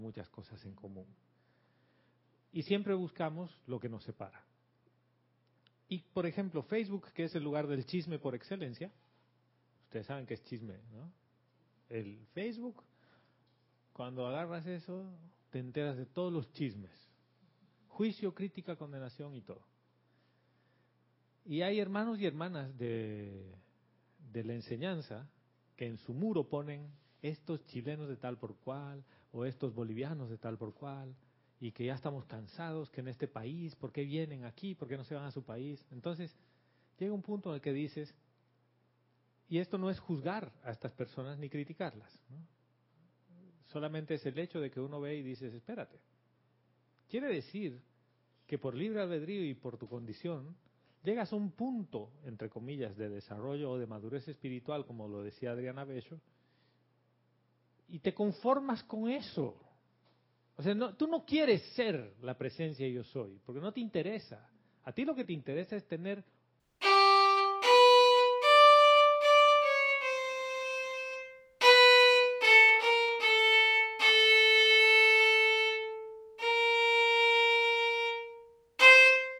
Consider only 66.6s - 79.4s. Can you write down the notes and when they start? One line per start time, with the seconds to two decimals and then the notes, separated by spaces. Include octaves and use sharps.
66.82 G4
67.62 B4
68.42 D5
69.21 D5
69.62 C#5
70.02 C5
71.61 B4
72.41 A4
72.80 A#4
73.20 A4
74.00 A4
76.40 A#4
78.79 C5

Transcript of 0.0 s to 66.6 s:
muchas cosas en común. Y siempre buscamos lo que nos separa. Y, por ejemplo, Facebook, que es el lugar del chisme por excelencia, ustedes saben que es chisme, ¿no? El Facebook, cuando agarras eso, te enteras de todos los chismes. Juicio, crítica, condenación y todo. Y hay hermanos y hermanas de, de la enseñanza que en su muro ponen estos chilenos de tal por cual, o estos bolivianos de tal por cual, y que ya estamos cansados, que en este país, ¿por qué vienen aquí? ¿Por qué no se van a su país? Entonces, llega un punto en el que dices, y esto no es juzgar a estas personas ni criticarlas, solamente es el hecho de que uno ve y dices, espérate, quiere decir que por libre albedrío y por tu condición, llegas a un punto, entre comillas, de desarrollo o de madurez espiritual, como lo decía Adriana Bello, y te conformas con eso. O sea, no, tú no quieres ser la presencia yo soy, porque no te interesa. A ti lo que te interesa es tener